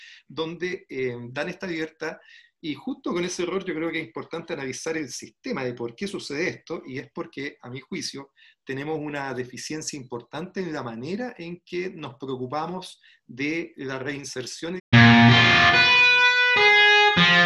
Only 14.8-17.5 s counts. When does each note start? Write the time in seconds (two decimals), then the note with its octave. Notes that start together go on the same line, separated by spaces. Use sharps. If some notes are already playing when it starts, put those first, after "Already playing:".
14.93 A#2
15.28 F4 G4
15.74 B4
16.57 G#4
17.17 F3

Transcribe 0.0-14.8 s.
donde eh, dan esta libertad y justo con ese error yo creo que es importante analizar el sistema de por qué sucede esto, y es porque, a mi juicio, tenemos una deficiencia importante en la manera en que nos preocupamos de la reinserción y